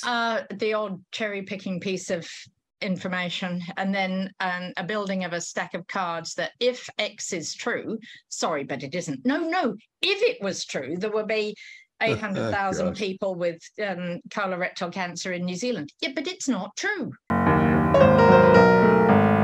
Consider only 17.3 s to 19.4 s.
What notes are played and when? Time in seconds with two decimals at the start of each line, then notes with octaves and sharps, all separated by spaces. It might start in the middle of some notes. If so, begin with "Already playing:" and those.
Already playing: F#1
17.46 D#2
17.73 D#2
17.94 C#5
18.00 G#1 C5
18.18 A#4
18.28 F#3 C5
18.43 B4
18.54 B1 A#4
18.82 A3
19.09 G#1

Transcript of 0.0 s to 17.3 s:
Uh, the odd cherry picking piece of information and then um, a building of a stack of cards that if X is true, sorry, but it isn't. No, no. If it was true, there would be 800,000 oh, people with um, colorectal cancer in New Zealand. Yeah, but it's not true.